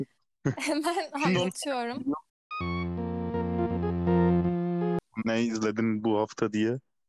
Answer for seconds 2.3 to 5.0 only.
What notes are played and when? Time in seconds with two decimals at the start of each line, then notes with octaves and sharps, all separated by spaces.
2.51 D#6
2.60 F2 C#6
2.97 A#3
3.34 F2 A#4
3.59 F4
3.70 F2
3.83 G#4
4.07 F3 A#4
4.44 F3
4.81 G#4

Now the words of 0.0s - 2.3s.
Hemen anlatıyorum.